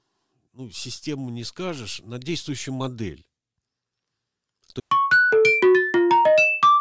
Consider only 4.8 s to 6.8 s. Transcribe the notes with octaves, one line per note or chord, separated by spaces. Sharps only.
C#6
F#6
A4
D7
F#4
A6
F4
A#5
D#5
E7
D6